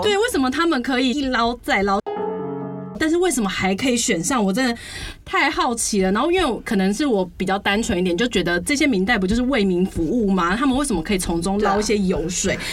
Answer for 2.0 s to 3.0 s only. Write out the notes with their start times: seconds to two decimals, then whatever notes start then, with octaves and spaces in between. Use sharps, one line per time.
2.06 G#4
2.16 F#2 A4
2.39 C#3
2.62 F#2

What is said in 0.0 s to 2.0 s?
对，为什么他们可以一捞再捞？